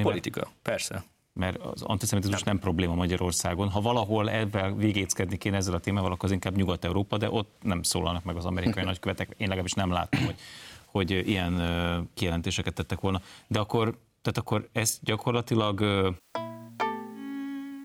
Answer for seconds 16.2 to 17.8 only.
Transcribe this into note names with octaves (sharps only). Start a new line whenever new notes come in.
A#2 E4
A3 B3 G4 A4
C#4